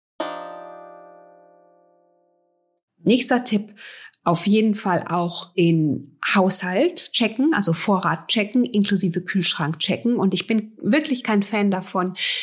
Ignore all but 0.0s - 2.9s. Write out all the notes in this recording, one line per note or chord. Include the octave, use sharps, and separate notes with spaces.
F3 D4 D#4 G4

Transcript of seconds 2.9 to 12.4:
Nächster Tipp, auf jeden Fall auch den Haushalt checken, also Vorrat checken, inklusive Kühlschrank checken. Und ich bin wirklich kein Fan davon,